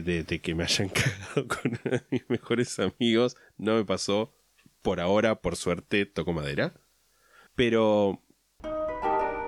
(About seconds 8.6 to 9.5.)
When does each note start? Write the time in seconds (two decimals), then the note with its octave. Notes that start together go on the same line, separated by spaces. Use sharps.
8.64 D#4
8.88 B4
9.02 D#4 G4 A#4 A5
9.19 D4 A#4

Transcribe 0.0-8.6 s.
de- de que me hayan cagado con uno de mis mejores amigos, no me pasó. Por ahora, por suerte, toco madera, pero